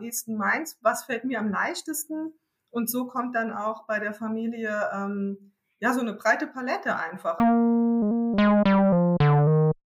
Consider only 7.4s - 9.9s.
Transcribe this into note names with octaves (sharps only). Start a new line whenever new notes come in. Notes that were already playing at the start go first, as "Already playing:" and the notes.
Already playing: A#3
G#3
A#3
G3
G#3
G3
F3
D3
D#3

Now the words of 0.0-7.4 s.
ehesten meins, was fällt mir am leichtesten. Und so kommt dann auch bei der Familie ähm, ja so eine breite Palette einfach